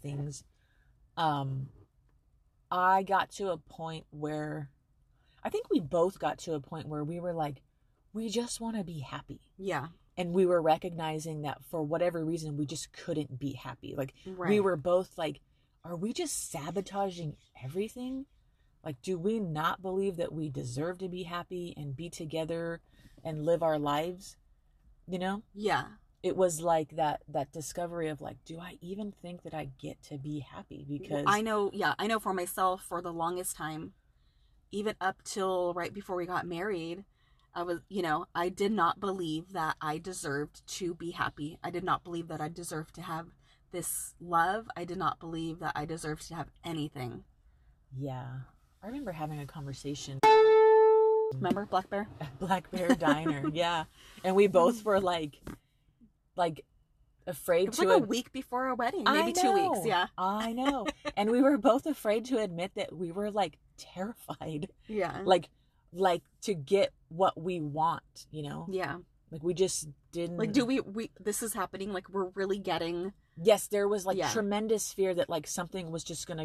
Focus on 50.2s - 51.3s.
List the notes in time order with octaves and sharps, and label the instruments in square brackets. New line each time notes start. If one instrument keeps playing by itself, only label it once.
[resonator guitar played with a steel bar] A4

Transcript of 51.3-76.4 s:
Remember Black Bear? at Black Bear Diner. yeah, and we both were like, like afraid It was to like a week before our wedding, maybe two weeks. Yeah. I know. And we were both afraid to admit that we were like terrified. Yeah. Like like to get what we want, you know? yeah. Like we just didn't Like, do we, we, this is happening. Like, we're really getting, Yes, there was like Yeah. tremendous fear that like something was just going to